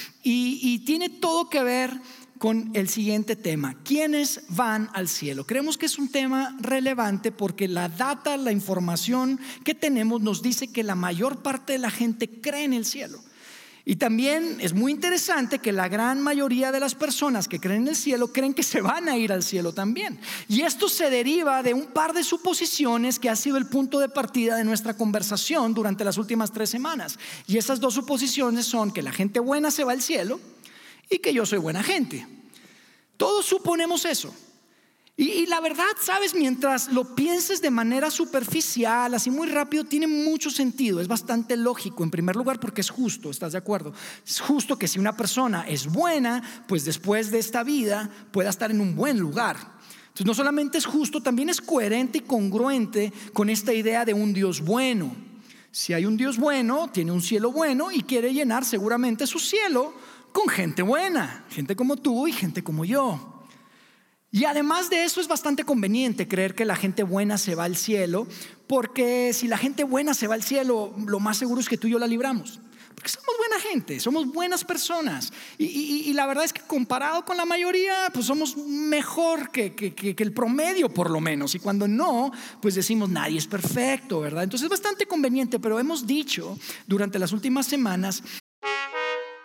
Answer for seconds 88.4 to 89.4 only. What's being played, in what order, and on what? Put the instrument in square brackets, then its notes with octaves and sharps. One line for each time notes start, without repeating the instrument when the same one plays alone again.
[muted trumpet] C#4 [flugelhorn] G#4
[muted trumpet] D#4 [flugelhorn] B4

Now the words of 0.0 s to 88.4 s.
y, tiene todo que ver con el siguiente tema. ¿Quiénes van al cielo? Creemos que es un tema relevante porque la data, la información que tenemos nos dice que la mayor parte de la gente cree en el cielo. Y también es muy interesante que la gran mayoría de las personas que creen en el cielo creen que se van a ir al cielo también. Y esto se deriva de un par de suposiciones que ha sido el punto de partida de nuestra conversación durante las últimas tres semanas. Y esas dos suposiciones son que la gente buena se va al cielo y que yo soy buena gente. Todos suponemos eso. Y, la verdad, sabes, mientras lo pienses de manera superficial, así muy rápido, tiene mucho sentido, es bastante lógico, en primer lugar porque es justo, ¿estás de acuerdo? Es justo que si una persona es buena, pues después de esta vida pueda estar en un buen lugar. Entonces no solamente es justo, también es coherente y congruente con esta idea de un Dios bueno. Si hay un Dios bueno, tiene un cielo bueno y quiere llenar seguramente su cielo con gente buena, gente como tú y gente como yo. Y además de eso es bastante conveniente creer que la gente buena se va al cielo, porque si la gente buena se va al cielo, lo más seguro es que tú y yo la libramos. Porque somos buena gente, somos buenas personas. Y, la verdad es que comparado con la mayoría, pues somos mejor que, que, el promedio por lo menos. Y cuando no, pues decimos nadie es perfecto, ¿verdad? Entonces es bastante conveniente, pero hemos dicho durante las últimas semanas